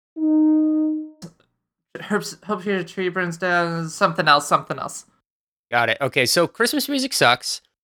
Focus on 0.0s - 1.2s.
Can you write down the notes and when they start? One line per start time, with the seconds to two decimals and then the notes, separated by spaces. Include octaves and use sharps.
0.19 D#4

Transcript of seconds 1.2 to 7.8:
S- Hope, hope your tree burns down. Something else. Something else. Got it. Okay, so Christmas music sucks.